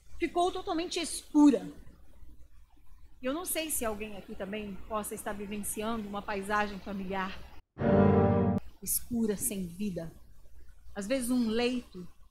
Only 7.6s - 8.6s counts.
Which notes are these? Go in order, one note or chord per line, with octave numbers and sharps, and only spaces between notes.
F#1 F#2 A2 D3 G3 A#3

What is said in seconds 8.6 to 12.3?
escura, sem vida. Às vezes um leito,